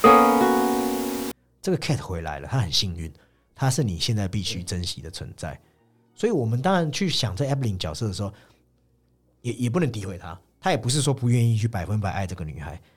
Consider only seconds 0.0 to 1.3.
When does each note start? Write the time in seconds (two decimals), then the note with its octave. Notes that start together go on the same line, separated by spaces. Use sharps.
0.04 A#3 B3 C#4 A4
0.41 F#4